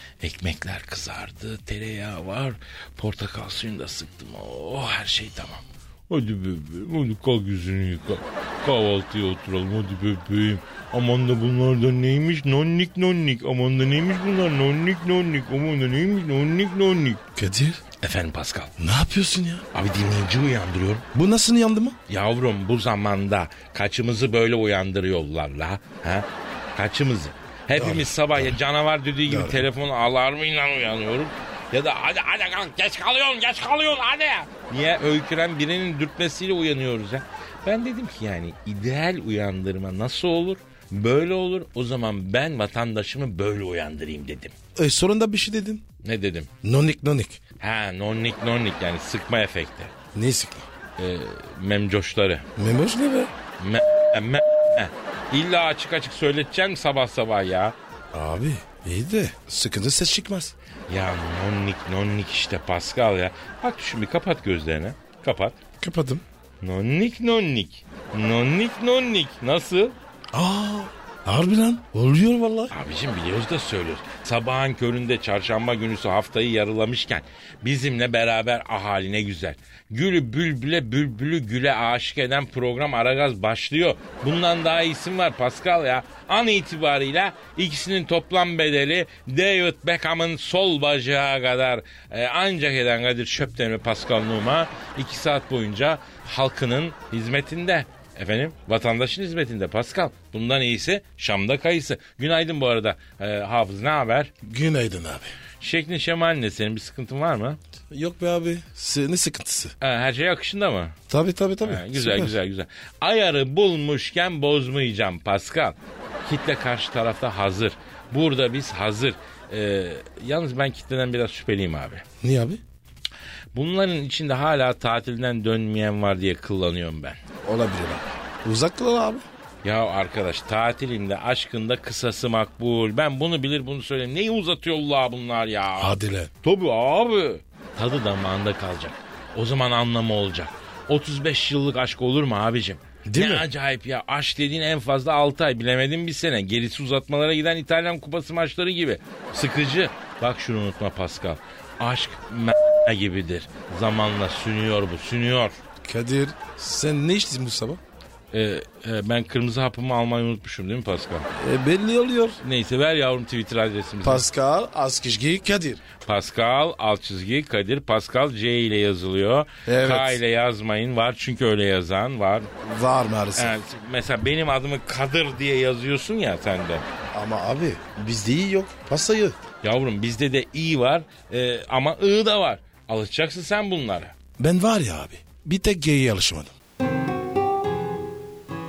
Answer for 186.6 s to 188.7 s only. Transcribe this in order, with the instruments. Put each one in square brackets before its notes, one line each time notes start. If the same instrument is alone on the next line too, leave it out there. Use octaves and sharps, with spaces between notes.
[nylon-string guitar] F2 C3 D#3 C4
F#4
G4
F2 C3 E3 G#4
C#3 E3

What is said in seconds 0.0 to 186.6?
Ekmekler kızardı. Tereyağı var. Portakal suyunu da sıktım. Oh her şey tamam. Hadi bebeğim hadi kalk yüzünü yıka. Kahvaltıya oturalım hadi bebeğim. Aman da bunlar da neymiş nonnik nonnik. Aman da neymiş bunlar nonnik nonnik. Aman da neymiş nonnik nonnik. Kadir Efendim Pascal. ne yapıyorsun ya? Abi dinleyici uyandırıyorum. Bu nasıl yandı mı? Yavrum bu zamanda kaçımızı böyle uyandırıyorlar la. Ha? Kaçımızı. Hepimiz Doğru, sabah ya canavar düdüğü gibi Doğru. telefon alarmıyla uyanıyoruz. Ya da hadi hadi kalk geç kalıyorsun geç kalıyorsun hadi. Niye öyküren birinin dürtmesiyle uyanıyoruz ya. Ben dedim ki yani ideal uyandırma nasıl olur? Böyle olur. O zaman ben vatandaşımı böyle uyandırayım dedim. E, sonunda bir şey dedin. Ne dedim? Nonik nonik. Ha nonnik nonnik yani sıkma efekti. Ne sıkma? Ee, memcoşları. Memoş ne be? Me, me, me. İlla açık açık söyleteceksin sabah sabah ya. Abi iyi de sıkıntı ses çıkmaz. Ya nonnik nonnik işte Pascal ya. Bak şu bir kapat gözlerini. Kapat. Kapadım. Nonnik nonnik. Nonnik nonnik. Nasıl? Aa harbi lan. Oluyor vallahi. Abicim biliyoruz da söylüyoruz. Sabahın köründe çarşamba günüsü haftayı yarılamışken bizimle beraber ahali ne güzel. Gülü bülbüle bülbülü güle aşık eden program Aragaz başlıyor. Bundan daha isim var Pascal ya. An itibariyle ikisinin toplam bedeli David Beckham'ın sol bacağı kadar e, ancak eden Kadir Şöpten ve Pascal Numa iki saat boyunca halkının hizmetinde. Efendim vatandaşın hizmetinde Pascal. Bundan iyisi Şam'da kayısı. Günaydın bu arada. Ee, Hafız ne haber? Günaydın abi. Şeklin şemalin ne senin bir sıkıntın var mı? Yok be abi. Ne sıkıntısı? Ha, her şey akışında mı? Tabii tabii tabii. Ha, güzel Süper. güzel güzel. Ayarı bulmuşken bozmayacağım Pascal. Kitle karşı tarafta hazır. Burada biz hazır. Ee, yalnız ben kitleden biraz şüpheliyim abi. Niye abi? Bunların içinde hala tatilden dönmeyen var diye kıllanıyorum ben. Olabilir abi. Uzak kal abi. Ya arkadaş tatilinde aşkında kısası makbul. Ben bunu bilir bunu söyleyeyim. Neyi uzatıyorlar bunlar ya? Hadi lan. Tabii abi. Tadı damağında kalacak. O zaman anlamı olacak. 35 yıllık aşk olur mu abicim? Değil ne mi? acayip ya. Aşk dediğin en fazla 6 ay bilemedim bir sene. Gerisi uzatmalara giden İtalyan kupası maçları gibi. Sıkıcı. Bak şunu unutma Pascal. Aşk gibidir. Zamanla sünüyor bu sünüyor. Kadir sen ne içtin bu sabah? Ee, e, ben kırmızı hapımı almayı unutmuşum değil mi Pascal? E, belli oluyor. Neyse ver yavrum Twitter adresimizi. Pascal Askışgi Kadir. Pascal alt çizgi Kadir Pascal C ile yazılıyor. Evet. K ile yazmayın var çünkü öyle yazan var. Var maalesef. Yani mesela benim adımı Kadir diye yazıyorsun ya sende. Ama abi bizde iyi yok. Pasayı. Yavrum bizde de i var e, ama ı da var. Alışacaksın sen bunlara. Ben var ya abi. Bir tek G'ye alışmadım.